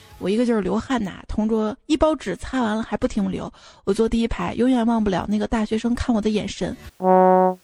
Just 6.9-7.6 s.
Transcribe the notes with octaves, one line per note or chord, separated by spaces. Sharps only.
F#3